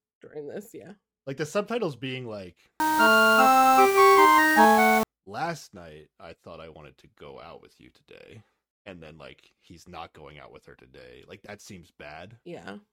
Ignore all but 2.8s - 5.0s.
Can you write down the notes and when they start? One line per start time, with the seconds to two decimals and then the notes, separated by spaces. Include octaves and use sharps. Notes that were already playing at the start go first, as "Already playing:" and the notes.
Already playing: D#4
2.99 A3 F6
3.38 C4 E6
3.78 G4 D6
3.97 C#6
4.17 D#4 C6
4.37 A#5
4.57 A3 G#5
4.77 F#5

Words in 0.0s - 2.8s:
during this. Yeah. like the subtitles being like